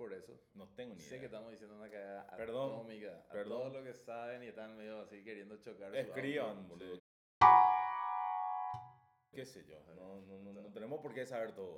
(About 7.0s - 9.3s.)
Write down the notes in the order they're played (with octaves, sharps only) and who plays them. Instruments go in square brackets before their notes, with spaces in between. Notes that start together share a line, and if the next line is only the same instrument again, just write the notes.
[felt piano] F#5 G#5 A#5 B5 C#6 D6